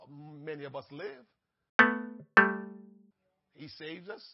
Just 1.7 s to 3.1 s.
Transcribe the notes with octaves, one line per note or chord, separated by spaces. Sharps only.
A3 B3
G3 A3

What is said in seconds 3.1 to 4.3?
He saves us.